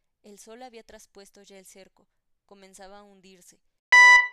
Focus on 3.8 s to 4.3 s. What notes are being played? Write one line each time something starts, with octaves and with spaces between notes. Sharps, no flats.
B5